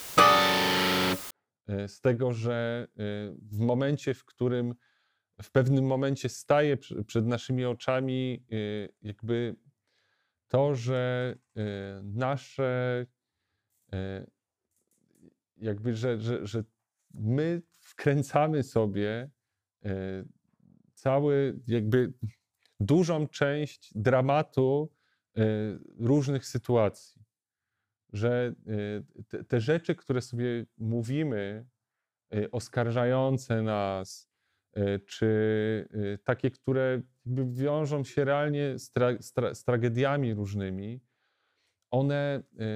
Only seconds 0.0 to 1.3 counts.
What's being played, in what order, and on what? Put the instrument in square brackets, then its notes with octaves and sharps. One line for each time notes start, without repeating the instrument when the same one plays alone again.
[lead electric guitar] F#2 A4 [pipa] G#4 D5 F#5 [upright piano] D#6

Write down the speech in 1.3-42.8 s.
Z tego, że w momencie, w którym w pewnym momencie staje przed naszymi oczami jakby to, że nasze jakby, że, że, że my wkręcamy sobie cały, jakby dużą część dramatu różnych sytuacji. Że te, te rzeczy, które sobie mówimy, oskarżające nas, czy takie, które wiążą się realnie z, tra, z, tra, z tragediami różnymi, one